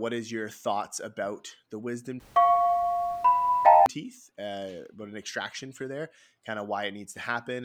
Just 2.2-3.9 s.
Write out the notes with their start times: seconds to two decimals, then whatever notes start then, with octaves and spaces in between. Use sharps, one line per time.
2.36 F5 C#6
3.24 B5
3.65 D#5 F5 G5 A5 A#5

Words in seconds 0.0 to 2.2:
what is your thoughts about the wisdom